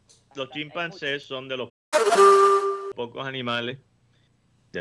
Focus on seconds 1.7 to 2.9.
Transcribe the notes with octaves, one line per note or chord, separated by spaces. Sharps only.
D#5
A#4
G#4
F5
G4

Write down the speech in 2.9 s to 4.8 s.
pocos animales, de